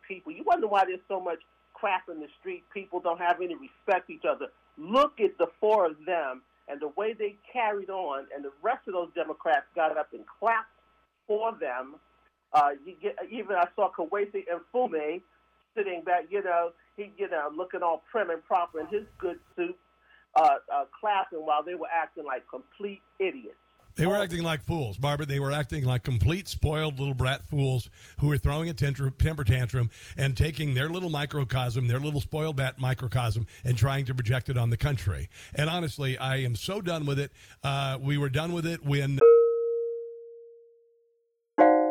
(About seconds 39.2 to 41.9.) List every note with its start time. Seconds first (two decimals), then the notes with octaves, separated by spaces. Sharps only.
39.21 A#4
41.58 D#4 F#4 C5 D5 F5 F#5